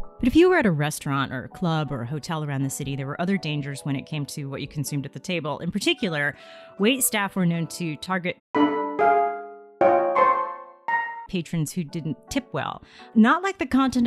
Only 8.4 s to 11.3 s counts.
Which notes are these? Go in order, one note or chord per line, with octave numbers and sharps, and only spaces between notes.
D4 A4 B5
G#4 F5
F4 C#5 D#5 G5
C5 A5 C6 C#6
A#5